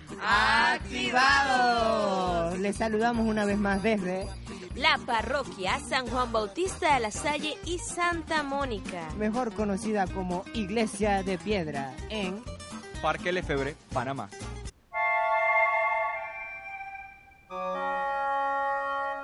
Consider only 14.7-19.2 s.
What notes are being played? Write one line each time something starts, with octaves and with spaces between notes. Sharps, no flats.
E5 F5 A5 C#6
G5
F#3 D6 D#6
C#4 D#5